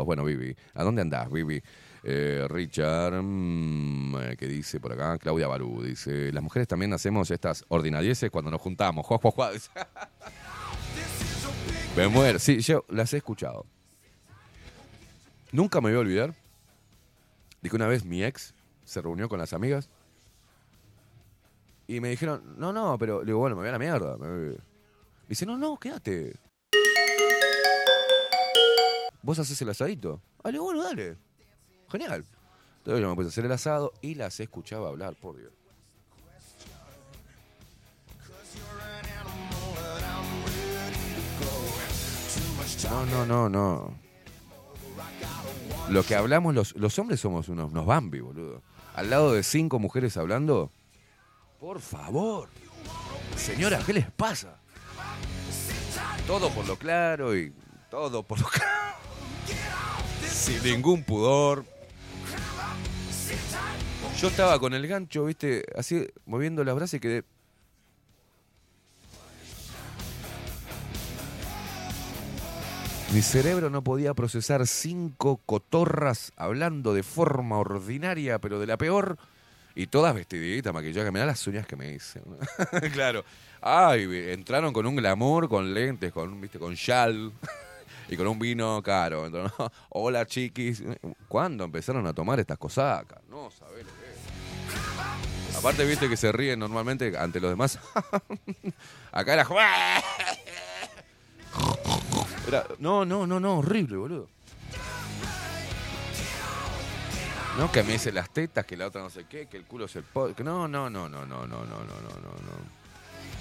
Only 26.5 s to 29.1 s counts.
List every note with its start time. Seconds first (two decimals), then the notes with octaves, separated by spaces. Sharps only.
26.73 G#4 A#6
26.85 A#6
26.96 F5 C#7
27.08 C7
27.18 G#4 C7
27.30 A#6
27.41 C#5 G#6
27.53 G#6
27.64 F#5 G#6
27.87 C5
28.09 C5
28.32 F#5
28.55 A#4 F#7
28.78 F#5